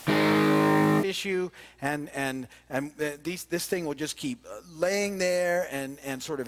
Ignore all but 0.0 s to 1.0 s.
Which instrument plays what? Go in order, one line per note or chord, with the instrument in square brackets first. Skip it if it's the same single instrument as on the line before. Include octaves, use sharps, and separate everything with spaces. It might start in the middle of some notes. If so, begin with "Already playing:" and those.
[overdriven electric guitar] D#3 G#3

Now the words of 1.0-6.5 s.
issue and and and these, this thing will just keep laying there and and sort of